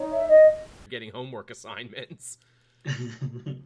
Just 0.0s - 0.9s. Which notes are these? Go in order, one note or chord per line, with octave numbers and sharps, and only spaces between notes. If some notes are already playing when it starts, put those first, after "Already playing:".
Already playing: D#4 C#5
E5
D#5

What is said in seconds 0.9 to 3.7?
getting homework assignments. and,